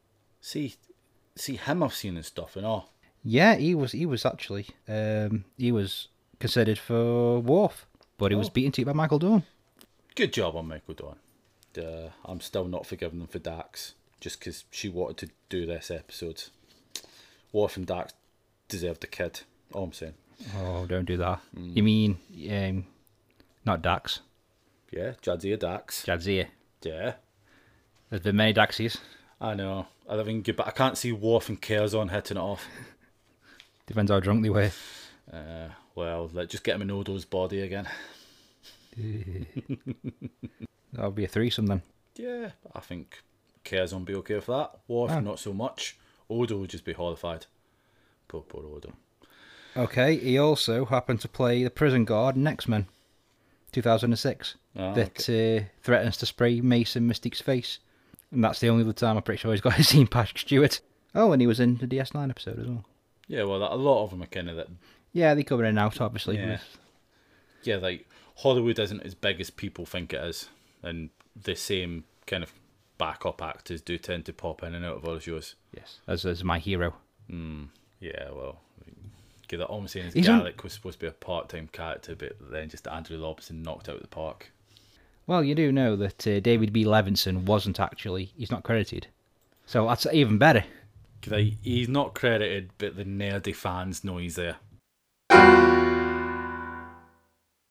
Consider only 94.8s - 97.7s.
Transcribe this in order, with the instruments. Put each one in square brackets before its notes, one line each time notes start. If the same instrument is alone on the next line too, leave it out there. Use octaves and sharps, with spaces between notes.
[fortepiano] E2 G3 F4 F#4 G5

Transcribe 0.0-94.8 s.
See, see him I've seen and stuff and all. Yeah, he was. He was actually. Um, he was considered for Worf, but he was Oh. beaten to it by Michael Dorn. Good job on Michael Dorn. Uh, I'm still not forgiving them for Dax, just because she wanted to do this episode. Worf and Dax deserved the kid. All I'm saying. Oh, don't do that. You mean um, not Dax, Yeah, Jadzia Dax. Jadzia? Yeah, There's been many Daxies. I know. I live in good, but I can't see Worf and Curzon hitting it off. Depends how drunk they were. Uh, well, let's just get him in Odo's body again. That'll be a threesome then. Yeah, I think Curzon be okay with that. Worf, Ah. not so much. Odo would just be horrified. Poor, poor Odo. Okay, he also happened to play the prison guard in X Men, 2006, Ah, that uh, threatens to spray Mason Mystique's face. And that's the only other time I'm pretty sure he's got his scene Patrick Stewart. Oh, and he was in the DS9 episode as well. Yeah, well, a lot of them are kind of that. Yeah, they come in and out, obviously. Yeah. with- Yeah, like Hollywood isn't as big as people think it is. and the same kind of backup actors do tend to pop in and out of other shows. Yes, as as my hero. Hmm, yeah, well, give that all I'm saying is He's on- Garak was supposed to be a part-time character, but then just Andrew Robinson knocked out of the park. Well, you do know that uh, David B. Levinson wasn't actually. He's not credited, so that's even better. I- he's not credited, but the nerdy fans know he's there.